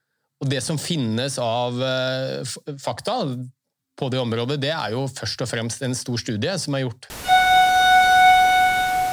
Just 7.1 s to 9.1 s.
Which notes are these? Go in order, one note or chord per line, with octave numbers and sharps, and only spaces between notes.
F#5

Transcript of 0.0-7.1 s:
Og det som finnes av uh, fakta, på det området, det er jo først og fremst en stor studie som er gjort.